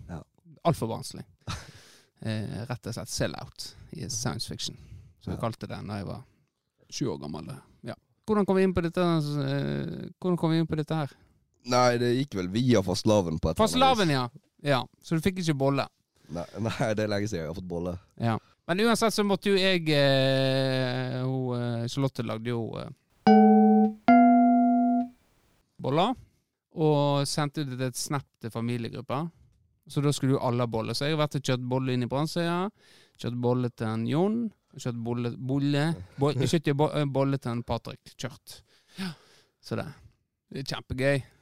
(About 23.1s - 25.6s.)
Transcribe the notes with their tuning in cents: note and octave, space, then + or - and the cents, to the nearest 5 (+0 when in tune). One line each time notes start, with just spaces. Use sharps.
G#3 +40 A4 +0 F#5 +40
B3 +0 F5 -5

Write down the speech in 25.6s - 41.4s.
boller. Og sendte ut et snap til familiegruppa. Så da skulle jo alle ha bolle. Så jeg har vært og kjørt bolle inn i Brannsøya. Kjørt bolle til en Jon. Kjørt bolle, bolle bolle, bo- eh, bolle til en Patrick. Kjørt. Ja. Så det, det er kjempegøy.